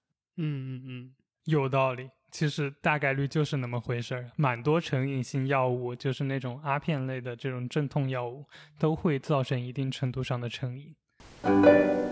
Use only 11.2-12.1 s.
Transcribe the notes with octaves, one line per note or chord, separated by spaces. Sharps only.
G2 B3 D4
D#3 F#3 B4 D5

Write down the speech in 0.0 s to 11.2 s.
嗯嗯嗯，有道理。其实大概率就是那么回事儿，蛮多成瘾性药物，就是那种阿片类的这种镇痛药物，都会造成一定程度上的成瘾。